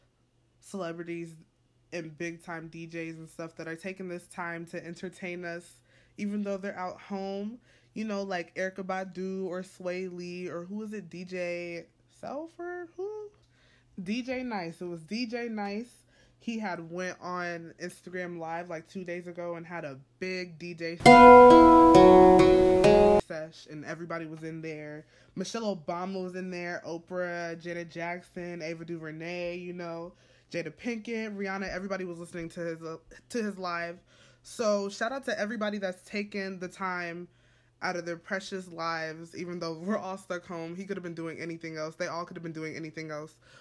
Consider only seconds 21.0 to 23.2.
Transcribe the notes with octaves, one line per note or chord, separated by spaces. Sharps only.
B3 F5
E4
F#3
F#3
G#3